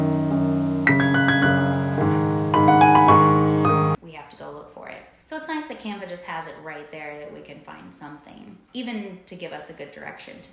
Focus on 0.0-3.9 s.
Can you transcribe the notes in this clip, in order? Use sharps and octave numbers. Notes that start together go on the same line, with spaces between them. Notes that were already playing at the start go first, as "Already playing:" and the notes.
Already playing: F#2 D#3
F#2 D#3
F#2 C#3 B6
G#6
F#6
G#6
F#2 C#3 F#6
G#2 D#3
G#2 D#3 B5
F#5
G#5
B5
G#2 D#3 C#6
G#2 D#3 D#6